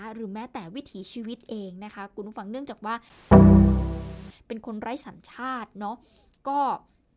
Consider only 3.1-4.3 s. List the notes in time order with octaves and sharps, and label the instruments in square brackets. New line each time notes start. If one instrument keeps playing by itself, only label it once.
[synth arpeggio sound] C2 G2 E3 G3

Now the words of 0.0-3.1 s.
หรือแม้แต่วิถีชีวิตเองนะคะคุณผู้ฟังเนื่องจากว่า